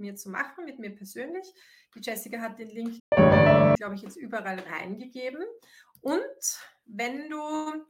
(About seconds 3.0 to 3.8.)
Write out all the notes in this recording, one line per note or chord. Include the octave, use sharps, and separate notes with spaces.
D5
A1 G2 D3 C#5
D5
E5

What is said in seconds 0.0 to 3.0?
mir zu machen, mit mir persönlich. Die Jessica hat den Link,